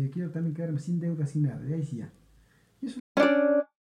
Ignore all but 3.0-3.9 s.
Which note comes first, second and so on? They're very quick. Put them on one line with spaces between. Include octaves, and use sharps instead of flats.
C#4 D4 D5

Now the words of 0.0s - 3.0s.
yo quiero también quedarme sin deuda, sin nada. Y ahí sí ya. Y eso